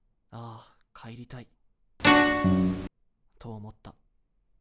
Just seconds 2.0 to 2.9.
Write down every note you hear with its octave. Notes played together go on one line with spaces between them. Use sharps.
D4 F#4
F#2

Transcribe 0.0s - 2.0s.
ああ、帰りたい、